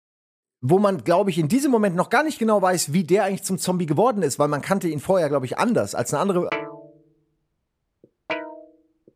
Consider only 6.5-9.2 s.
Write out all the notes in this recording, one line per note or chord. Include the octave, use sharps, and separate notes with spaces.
D3 D#3 E4 A4 D5
D#4 E4 A#4 B4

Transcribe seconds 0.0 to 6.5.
wo man, glaube ich, in diesem Moment noch gar nicht genau weiß, wie der eigentlich zum Zombie geworden ist, weil man kannte ihn vorher, glaube ich, anders als eine andere,